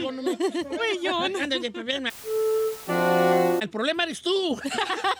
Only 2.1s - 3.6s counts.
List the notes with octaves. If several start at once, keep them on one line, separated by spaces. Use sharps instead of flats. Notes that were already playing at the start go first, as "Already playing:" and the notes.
A4
F3 C4 D4 F#4 D5 D#5